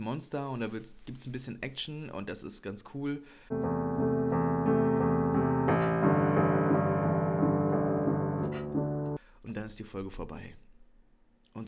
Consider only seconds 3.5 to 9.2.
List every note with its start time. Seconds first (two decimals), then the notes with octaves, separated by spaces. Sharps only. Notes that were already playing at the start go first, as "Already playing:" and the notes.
Already playing: E2 C3 A3
3.64 E2
3.98 C3 A3
4.32 E2
4.66 C3 A3
5.00 E2
5.34 C3 A3
5.68 A1
6.02 G2 D3
6.37 A1
6.70 G2 D3
7.05 A1
7.38 G2 D3
7.72 A1
8.07 G2 D3
8.41 D2
8.75 D3 A3 D4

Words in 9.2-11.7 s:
Und dann ist die Folge vorbei. Und